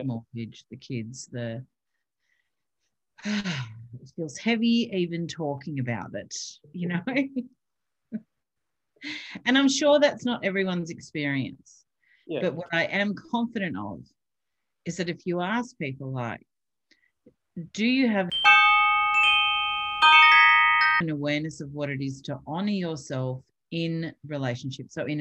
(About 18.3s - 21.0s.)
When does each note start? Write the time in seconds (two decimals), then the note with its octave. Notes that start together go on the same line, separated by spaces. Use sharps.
18.32 G7
18.45 G#5 D#6 G6 C#7 E7
19.14 E7
19.23 D#7 G7
20.02 A#5 D#6 G6 D#7 G7
20.12 C#7 E7
20.22 A#6 C#7
20.32 G#6 B6
20.81 G6 A#6